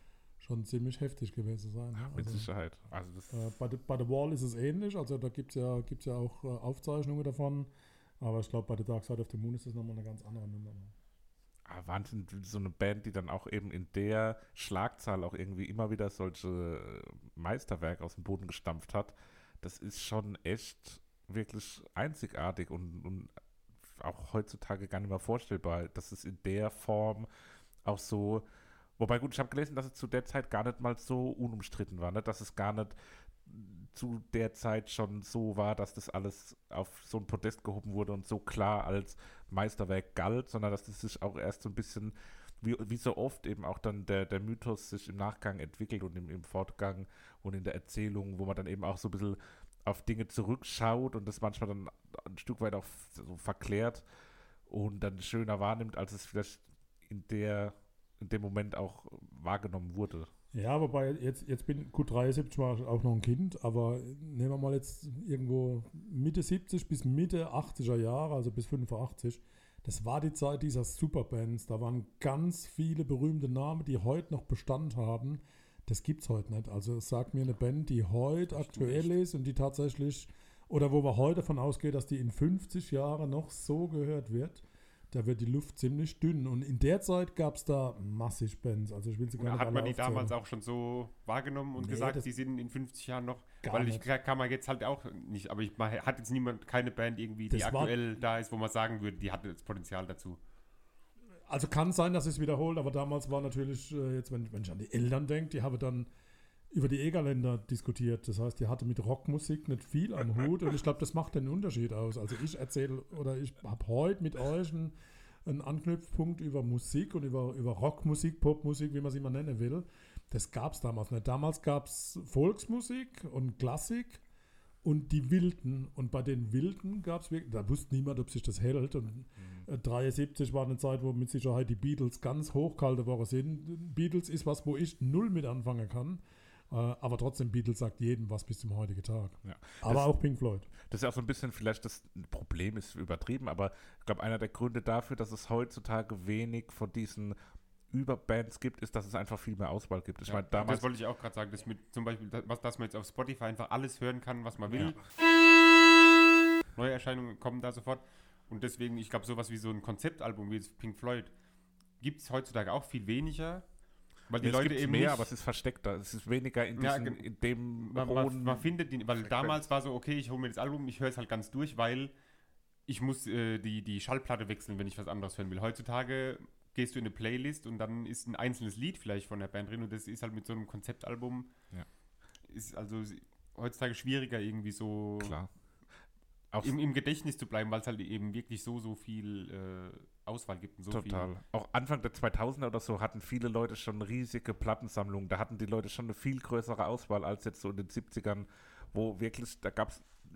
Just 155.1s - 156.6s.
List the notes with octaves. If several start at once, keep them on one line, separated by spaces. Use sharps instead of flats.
E4 E5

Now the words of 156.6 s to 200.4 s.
Neue Erscheinungen kommen da sofort. Und deswegen, ich glaube, sowas wie so ein Konzeptalbum wie Pink Floyd gibt es heutzutage auch viel weniger. Weil die es Leute eben mehr, nicht, aber es ist versteckter. Es ist weniger in, Ja, diesen, gen- in dem man, man, man findet die, weil damals war so, okay, ich hole mir das Album, ich höre es halt ganz durch, weil ich muss äh, die, die Schallplatte wechseln, wenn ich was anderes hören will. Heutzutage gehst du in eine Playlist und dann ist ein einzelnes Lied vielleicht von der Band drin und das ist halt mit so einem Konzeptalbum, Ja. ist also heutzutage schwieriger irgendwie so klar. Auch im, im Gedächtnis zu bleiben, weil es halt eben wirklich so, so viel äh, Auswahl gibt und so Total. viel. Auch Anfang der 2000er oder so hatten viele Leute schon riesige Plattensammlungen. Da hatten die Leute schon eine viel größere Auswahl als jetzt so in den 70ern, wo wirklich, da gab es